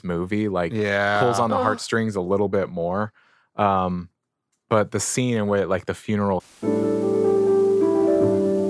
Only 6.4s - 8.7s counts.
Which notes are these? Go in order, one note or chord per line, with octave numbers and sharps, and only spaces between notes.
A2 G3 D4 A4
A4
G4
A4
G4
A4
G4
E4
G4
E5
D5
G2 G3 D4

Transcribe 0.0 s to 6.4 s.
movie, like Yeah. pulls on the Oh. heartstrings a little bit more. Um, but the scene in which, like the funeral